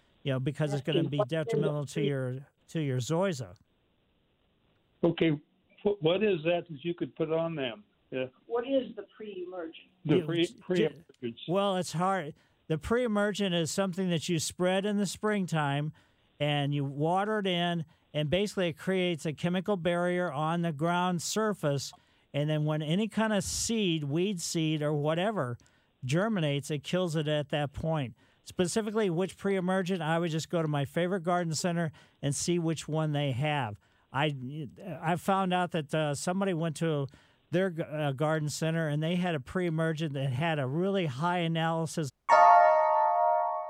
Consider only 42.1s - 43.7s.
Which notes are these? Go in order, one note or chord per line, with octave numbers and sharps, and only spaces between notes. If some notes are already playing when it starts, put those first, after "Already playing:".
D#5 F5 A5 A#5 C#6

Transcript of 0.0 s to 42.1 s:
you know, because it's going to be detrimental to your to your zoysia. Okay, what is that that you could put on them? Yeah, What is the pre-emergent? the You- pre j- pre Well, it's hard. The pre-emergent is something that you spread in the springtime, and you water it in, and basically it creates a chemical barrier on the ground surface. And then when any kind of seed, weed seed or whatever, germinates, it kills it at that point. Specifically, which pre-emergent, I would just go to my favorite garden center and see which one they have. I I found out that uh, somebody went to their uh, garden center and they had a pre-emergent that had a really high analysis